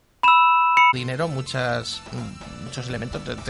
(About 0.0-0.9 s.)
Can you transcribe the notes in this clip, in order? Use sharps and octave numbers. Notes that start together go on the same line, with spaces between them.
B5 E6 E7
B5 C#7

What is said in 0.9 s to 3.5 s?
dinero, muchas, muchos elementos.